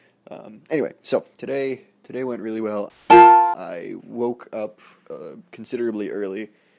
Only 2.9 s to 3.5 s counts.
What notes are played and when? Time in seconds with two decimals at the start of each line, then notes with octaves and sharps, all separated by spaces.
3.10 F4 A#4 A5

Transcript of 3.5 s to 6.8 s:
I woke up uh, considerably early,